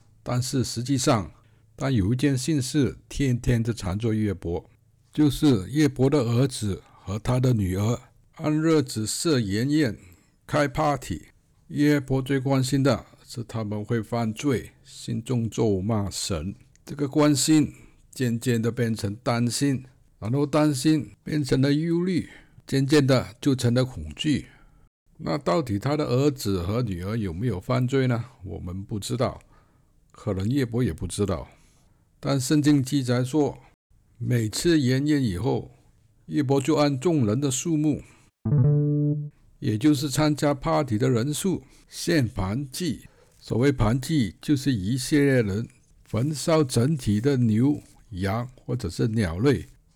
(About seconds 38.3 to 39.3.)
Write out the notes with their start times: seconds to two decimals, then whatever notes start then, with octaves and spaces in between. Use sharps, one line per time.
38.45 A2
38.51 D3
38.58 B2
38.64 D3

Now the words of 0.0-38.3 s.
但是实际上，他有一件心事天天的缠着约伯，就是约伯的儿子和他的女儿按日子设筵宴、开 party。约伯最关心的是他们会犯罪，心中咒骂神。这个关心渐渐的变成担心。然后担心变成了忧虑，渐渐的就成了恐惧。那到底他的儿子和女儿有没有犯罪呢？我们不知道，可能约伯也不知道。但圣经记载说，每次筵宴以后，约伯就按众人的数目，